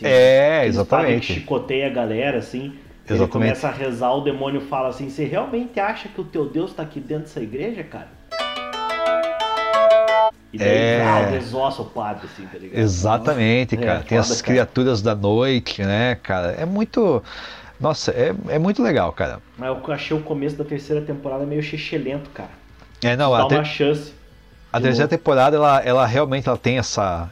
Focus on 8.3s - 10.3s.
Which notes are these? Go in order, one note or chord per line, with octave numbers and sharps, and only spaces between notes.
E5
B3 D5
B3
A4
E4
B3
B3
A4
E4
A3 C#5
A3
A4 B4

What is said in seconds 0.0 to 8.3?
É, Aqueles padre exatamente. Que chicoteia a galera, assim. Ele Exatamente. começa a rezar, o demônio fala assim: Você realmente acha que o teu Deus tá aqui dentro dessa igreja, cara?